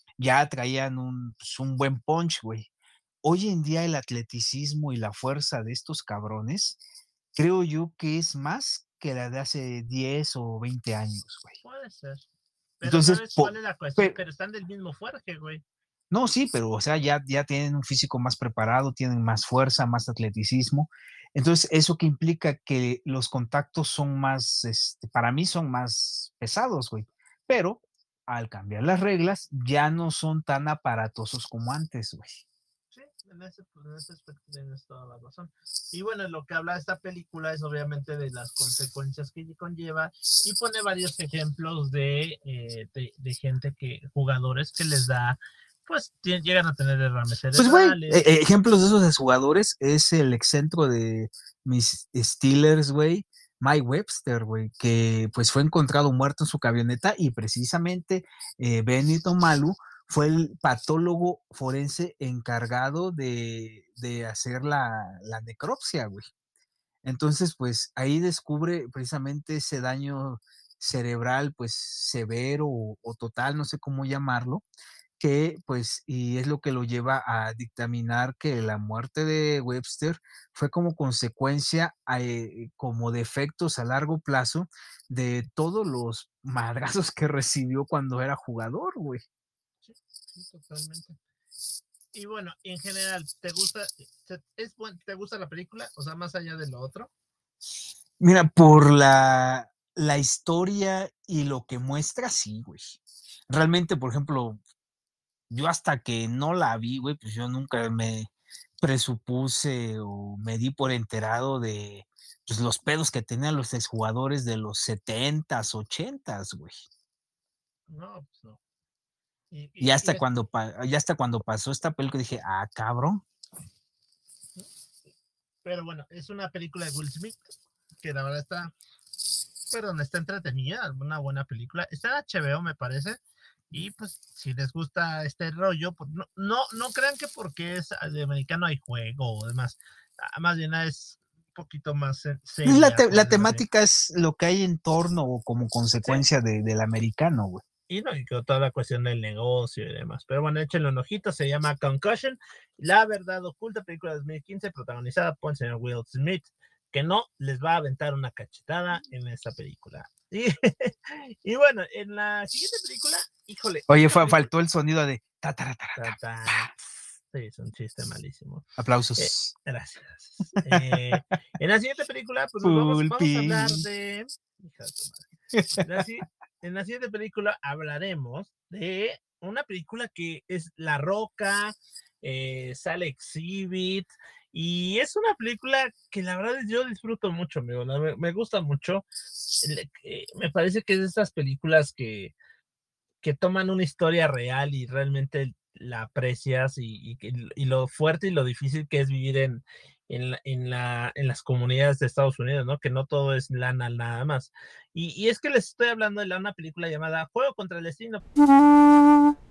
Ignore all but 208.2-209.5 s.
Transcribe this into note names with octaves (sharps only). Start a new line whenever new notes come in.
D4
C#4
D4